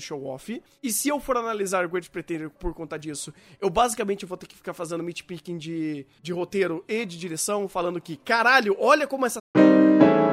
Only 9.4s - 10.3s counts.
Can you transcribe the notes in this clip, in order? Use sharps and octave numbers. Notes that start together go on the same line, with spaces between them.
D#3 G3 C4 D#4
E3 A3 C#4 E4 G#4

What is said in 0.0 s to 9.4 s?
show-off. E se eu for analisar Great Pretender por conta disso, eu basicamente vou ter que ficar fazendo meat-picking de, de roteiro e de direção, falando que, caralho, olha como essa